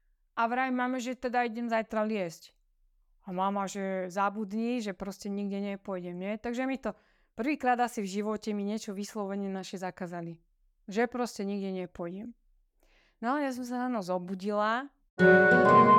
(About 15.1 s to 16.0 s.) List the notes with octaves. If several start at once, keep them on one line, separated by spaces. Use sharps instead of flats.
C#3 F#3 G3 F#4
B3
C3 G#3 A#3 C6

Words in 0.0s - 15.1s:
A vravím máme, že teda idem zajtra liesť. A mama, že zabudni, že proste nikde nepôjdem, nie? Takže mi to prvýkrát asi v živote mi niečo vyslovene naše zakázali. Že proste nikde nepôjdem. No ale ja som sa ráno zobudila,